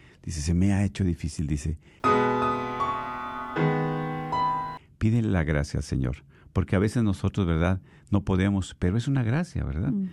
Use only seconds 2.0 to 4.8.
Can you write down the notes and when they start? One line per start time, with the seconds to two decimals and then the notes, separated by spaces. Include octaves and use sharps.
2.04 B2 G#3 B3 D#6
2.42 D#6
2.80 C#6
3.56 D#3 G#3 B3
4.32 B5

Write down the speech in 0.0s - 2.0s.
dice, se me ha hecho difícil, dice,